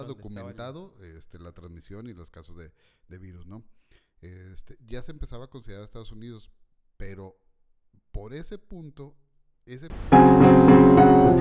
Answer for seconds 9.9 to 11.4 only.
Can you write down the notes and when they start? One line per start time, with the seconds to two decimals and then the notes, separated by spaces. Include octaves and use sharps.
10.12 C#3 F#3 C4 G#5
10.40 C#3 F#3 C4
10.68 C#3 F#3 C4
10.97 C#3 F#3 C4 F#5
11.25 C3 F3